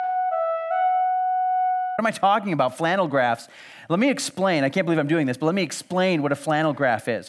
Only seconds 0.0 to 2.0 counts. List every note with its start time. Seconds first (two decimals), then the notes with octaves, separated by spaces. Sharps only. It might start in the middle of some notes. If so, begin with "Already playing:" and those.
Already playing: F#5
0.31 E5
0.71 F#5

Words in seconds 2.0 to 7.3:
am I talking about? Flannel graphs. Let me explain. I can't believe I'm doing this, but let me explain what a flannel graph is,